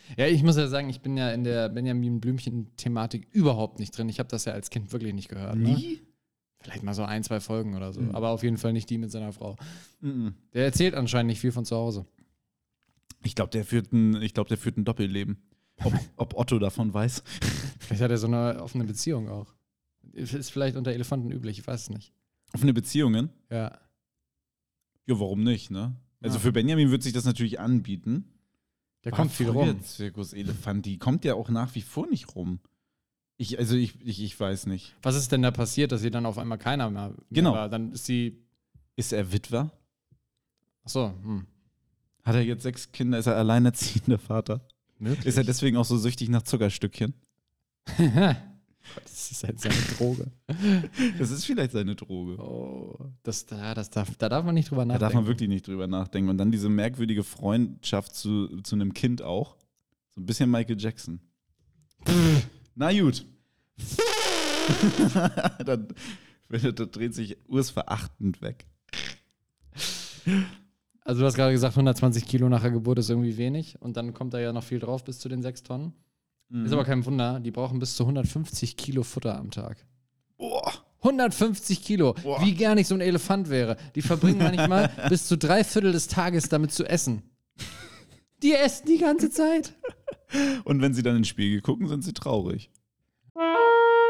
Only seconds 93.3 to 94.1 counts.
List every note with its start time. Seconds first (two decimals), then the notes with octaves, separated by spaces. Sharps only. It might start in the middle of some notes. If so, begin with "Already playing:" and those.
93.39 E4
93.55 A#4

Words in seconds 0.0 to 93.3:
Ja, ich muss ja sagen, ich bin ja in der Benjamin Blümchen-Thematik überhaupt nicht drin. Ich habe das ja als Kind wirklich nicht gehört. Ne? Vielleicht mal so ein, zwei Folgen oder so. Aber auf jeden Fall nicht die mit seiner Frau. Mhm. Der erzählt anscheinend nicht viel von zu Hause. Ich glaube, der führt ein, ich glaube, der führt ein Doppelleben. Ob, ob Otto davon weiß. Vielleicht hat er so eine offene Beziehung auch. Ist vielleicht unter Elefanten üblich, ich weiß es nicht. Offene Beziehungen? Ja. Ja, warum nicht, ne? Also Ja. für Benjamin wird sich das natürlich anbieten. Der kommt viel rum. Zirkus Elefant, die kommt ja auch nach wie vor nicht rum. Ich, also ich, ich, ich weiß nicht. Was ist denn da passiert, dass sie dann auf einmal keiner mehr, mehr Genau. war? Dann ist sie. Ist er Witwer? Achso, hm. Hat er jetzt sechs Kinder? Ist er alleinerziehender Vater? Möglich. Ist er deswegen auch so süchtig nach Zuckerstückchen? das ist halt seine Droge. Das ist vielleicht seine Droge. Oh, das, da, das darf, da darf man nicht drüber Da nachdenken. darf man wirklich nicht drüber nachdenken. Und dann diese merkwürdige Freundschaft zu, zu einem Kind auch. So ein bisschen Michael Jackson. Na gut. dann, da dreht sich Urs verachtend weg. Also du hast gerade gesagt, 120 Kilo nach der Geburt ist irgendwie wenig und dann kommt da ja noch viel drauf bis zu den 6 Tonnen. Ist aber kein Wunder, die brauchen bis zu 150 Kilo Futter am Tag. Boah. 150 Kilo, Boah. wie gern ich so ein Elefant wäre. Die verbringen manchmal bis zu drei Viertel des Tages damit zu essen. Die essen die ganze Zeit. Und wenn sie dann ins Spiegel gucken, sind sie traurig.